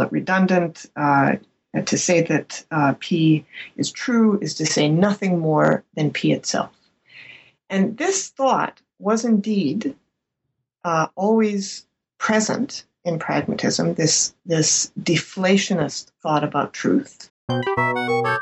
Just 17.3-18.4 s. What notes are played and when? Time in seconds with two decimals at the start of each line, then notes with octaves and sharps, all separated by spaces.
17.49 B2 C4 G6
17.63 G4 B5
17.77 B2 B4 E5 A#5 C#6
17.96 F#5
18.08 A#4 G5 C#6
18.24 A4 C#5 D6 G6